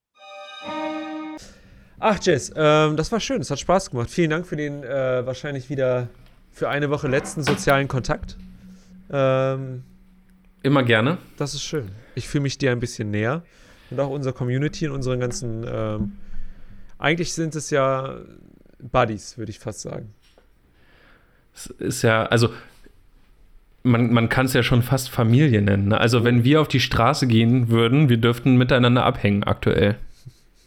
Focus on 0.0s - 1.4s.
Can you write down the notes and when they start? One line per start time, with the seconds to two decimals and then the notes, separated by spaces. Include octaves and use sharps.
0.18 D5 G5 D#6
0.64 D#4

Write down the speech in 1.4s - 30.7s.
Ach, Jess, ähm, das war schön. Es hat Spaß gemacht. Vielen Dank für den äh, wahrscheinlich wieder für eine Woche letzten sozialen Kontakt. Ähm, Immer gerne. das ist schön. Ich fühle mich dir ein bisschen näher. Und auch unserer Community und unseren ganzen. Ähm, eigentlich sind es ja Buddies, würde ich fast sagen. Es ist ja, also man, man kann es ja schon fast Familie nennen. Ne? Also wenn wir auf die Straße gehen würden, wir dürften miteinander abhängen aktuell.